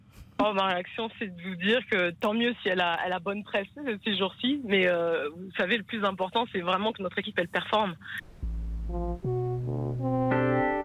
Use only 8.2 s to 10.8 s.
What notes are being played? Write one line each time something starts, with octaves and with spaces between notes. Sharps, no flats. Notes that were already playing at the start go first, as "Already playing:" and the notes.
A1
F3
B2 F#4
D2
C4
D4 G4 A4